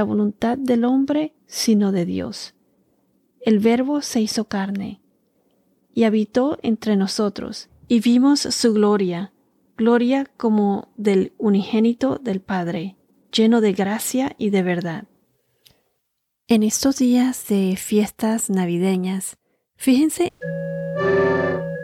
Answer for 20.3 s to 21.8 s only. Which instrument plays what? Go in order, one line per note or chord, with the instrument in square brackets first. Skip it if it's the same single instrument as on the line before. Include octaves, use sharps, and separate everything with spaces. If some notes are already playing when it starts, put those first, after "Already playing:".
[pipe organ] E3 C#5
[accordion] F#2 C3 D5